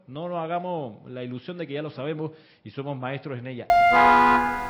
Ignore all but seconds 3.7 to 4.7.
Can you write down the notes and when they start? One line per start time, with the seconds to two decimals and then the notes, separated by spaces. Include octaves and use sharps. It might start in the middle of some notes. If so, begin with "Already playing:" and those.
Already playing: F5
3.91 B3 F4 G#4 B4